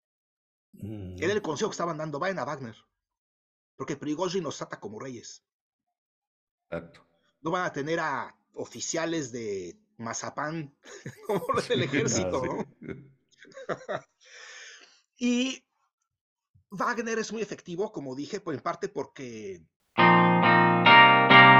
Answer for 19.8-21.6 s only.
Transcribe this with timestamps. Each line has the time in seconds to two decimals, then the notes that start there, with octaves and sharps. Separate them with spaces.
19.98 A#2 F3 C4 D#4
20.43 A#2 F3 C4 D#4
20.86 C3 G3 A#3 D#4 A#4
21.30 C3 G3 A#3 D#4 A#4